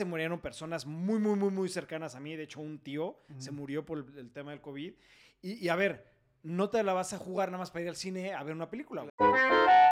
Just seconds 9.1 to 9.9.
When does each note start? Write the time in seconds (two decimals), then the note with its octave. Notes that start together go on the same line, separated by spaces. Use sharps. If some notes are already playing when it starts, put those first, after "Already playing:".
9.20 G#2 B4 B5
9.33 C4
9.49 D#4 F4 F#4 A4 A#4 C5
9.67 F#5 A5 A#5